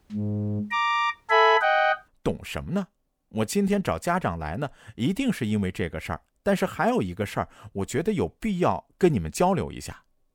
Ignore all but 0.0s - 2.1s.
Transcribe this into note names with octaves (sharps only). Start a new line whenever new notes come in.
G#2
A#5 D6
A4 E5 G#5 B5
D#5 F#5 G5